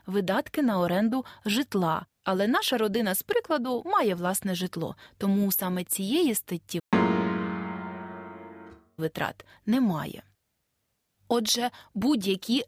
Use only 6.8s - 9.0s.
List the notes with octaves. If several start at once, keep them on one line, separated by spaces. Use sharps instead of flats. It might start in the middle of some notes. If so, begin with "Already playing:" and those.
F#2 A2 G#3 A#3 F4